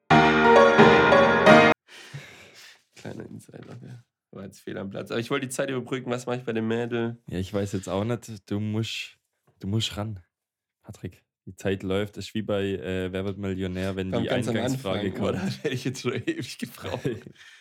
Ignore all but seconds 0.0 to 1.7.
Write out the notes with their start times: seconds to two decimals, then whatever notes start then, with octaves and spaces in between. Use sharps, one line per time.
0.10 D#2 D#3 A#3
0.44 A#4
0.56 C#5
0.78 F1 D#2 D#3 G#3 A#4
1.12 C#5
1.46 G#1 D#3 A#3 D#5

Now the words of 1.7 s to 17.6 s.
Kleiner Insider, der war jetzt fehl am Platz. Aber ich wollte die Zeit überbrücken. Was mache ich bei dem Mädel? Ja, ich weiß jetzt auch nicht. Du musst, du musst ran. Patrick, die Zeit läuft. Das ist wie bei äh, Wer wird Millionär, wenn Komm, die Eingangsfrage oder? kommt. Das hätte ich jetzt schon ewig gebraucht.